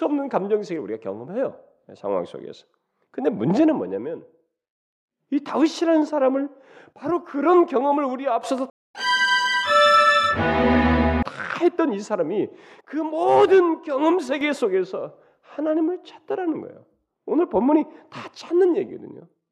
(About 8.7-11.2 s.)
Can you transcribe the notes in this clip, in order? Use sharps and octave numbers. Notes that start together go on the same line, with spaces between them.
B5 G6
D5 E6 A6
D#2 E3 B3